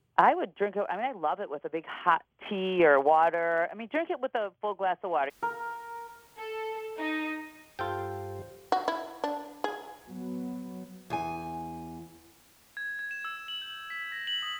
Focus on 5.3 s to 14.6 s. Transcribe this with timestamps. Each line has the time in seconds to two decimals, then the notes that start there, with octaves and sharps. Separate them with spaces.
5.43 A#4
6.37 A4
6.99 D#4
7.79 G2 F4 G4 A4 C5 G5
8.72 F#4
8.88 E4
9.24 D4
9.64 G#4
10.07 F#3 B3
11.10 E2 G#5
12.77 G#6
12.99 G#6
13.11 E7
13.25 E6
13.48 F#7
13.62 G6
13.90 B6
14.12 A#6
14.27 F#7
14.43 D#6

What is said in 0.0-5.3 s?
I would drink it. I mean, I love it with a big hot tea or water. I mean, drink it with a full glass of water.